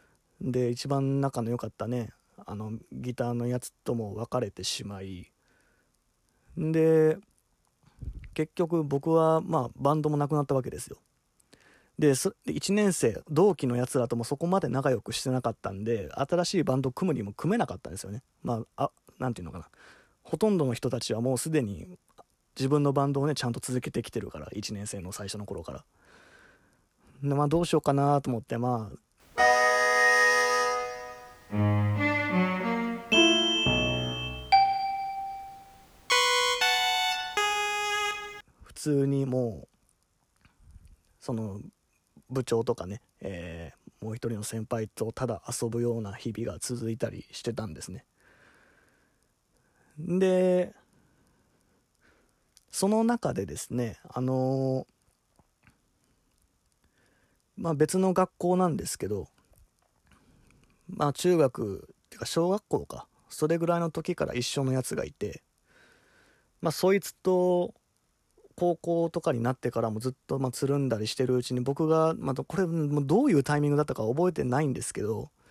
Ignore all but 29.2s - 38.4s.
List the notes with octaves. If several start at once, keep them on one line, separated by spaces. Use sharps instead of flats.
B3 G#4 D#5 F#5 A#6
G#2
D4
F#3
A#3
A3 E4 F4 E7 G7
B1
G5
B4 C6 C#6
F#5 A5
G#4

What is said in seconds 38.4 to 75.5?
普通にもうその部長とかね、えー、もう一人の先輩とただ遊ぶような日々が続いたりしてたんですね。でその中でですねあのまあ別の学校なんですけどまあ中学ってか小学校か。それぐらいの時から一緒のやつがいて。まあそいつと高校とかになってからもずっとまあつるんだりしてるうちに僕が、まあ、これどういうタイミングだったか覚えてないんですけど